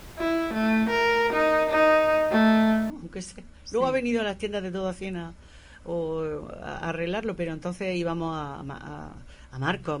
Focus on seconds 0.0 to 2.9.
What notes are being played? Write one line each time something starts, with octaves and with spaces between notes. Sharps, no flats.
E4
A3
A#4
D#4
D#4
A3